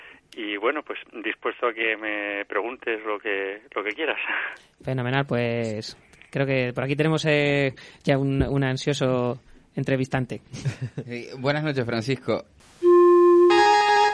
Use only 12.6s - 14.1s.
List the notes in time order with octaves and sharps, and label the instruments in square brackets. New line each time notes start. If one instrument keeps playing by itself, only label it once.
[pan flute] F4
[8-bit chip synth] G#4 G#5 A#5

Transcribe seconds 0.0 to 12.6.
y bueno, pues dispuesto a que me preguntes lo que lo que quieras. Fenomenal, pues creo que por aquí tenemos eh, ya un, un ansioso entrevistante. Sí, buenas noches, Francisco.